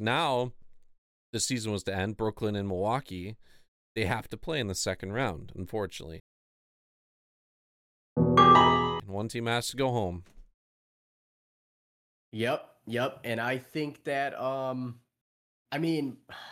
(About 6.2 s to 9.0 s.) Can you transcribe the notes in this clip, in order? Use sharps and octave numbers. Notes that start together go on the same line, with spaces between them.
E2 B2
G4 G#4 D6
G#4 A#5 B5